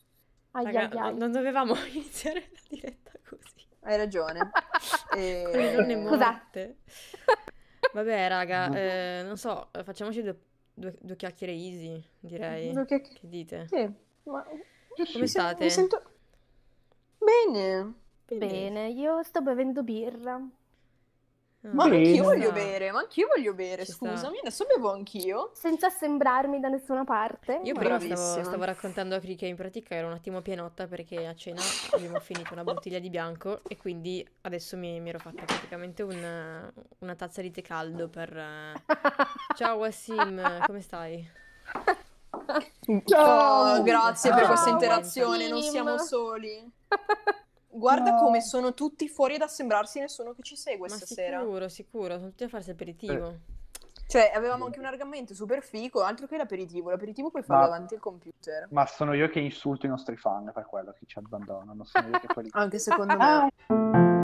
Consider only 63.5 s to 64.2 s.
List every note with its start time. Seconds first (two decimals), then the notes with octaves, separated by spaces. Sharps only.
63.70 A3
63.94 F3